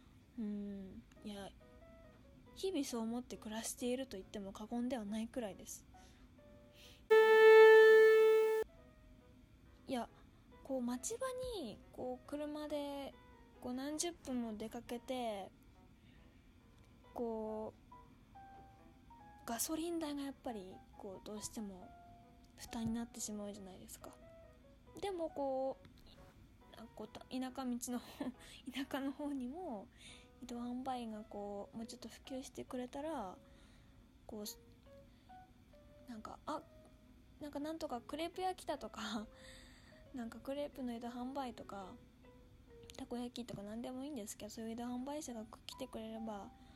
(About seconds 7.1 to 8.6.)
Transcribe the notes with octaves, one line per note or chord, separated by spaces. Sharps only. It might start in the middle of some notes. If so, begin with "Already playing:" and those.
Already playing: A4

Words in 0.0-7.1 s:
うん。いや日々そう思って暮らしていると言っても過言ではないくらいです。